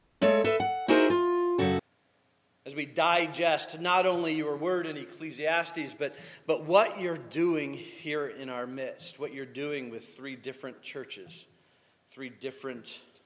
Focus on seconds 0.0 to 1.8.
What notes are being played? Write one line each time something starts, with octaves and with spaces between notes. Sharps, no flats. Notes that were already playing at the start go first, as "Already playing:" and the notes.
G#3 A3 A4 C#5
A4 B4 E5
F#5
D#4 E4 F#4 G#4 A#4 C5
F4
F#2 C#3 F#4 A4